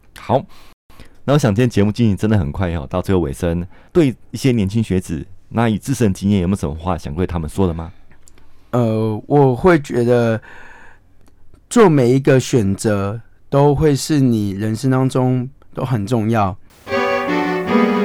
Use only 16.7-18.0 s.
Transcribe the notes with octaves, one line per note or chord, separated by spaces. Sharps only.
B3 G4 C#5
F3 D4 F#4 A4
G3 G#3 A#3 B3 G#4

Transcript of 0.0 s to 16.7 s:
好，那我想今天节目进行真的很快哦，到最后尾声，对一些年轻学子，那以自身经验有没有什么话想对他们说的吗？呃，我会觉得做每一个选择都会是你人生当中都很重要。